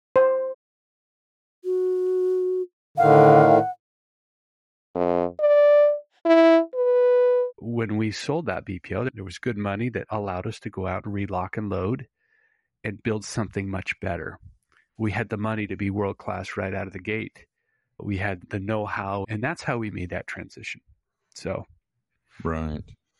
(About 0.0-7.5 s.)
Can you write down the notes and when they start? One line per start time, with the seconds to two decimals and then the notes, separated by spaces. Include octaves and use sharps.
0.16 C5
1.64 F#4
2.98 A2 D3 D#3 F5 F#5
4.95 F2
5.40 D5
6.25 E4
6.75 B4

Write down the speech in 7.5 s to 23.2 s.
when we sold that BPO, there was good money that allowed us to go out and relock and load and build something much better. We had the money to be world class right out of the gate. We had the know how, and that's how we made that transition. So, right.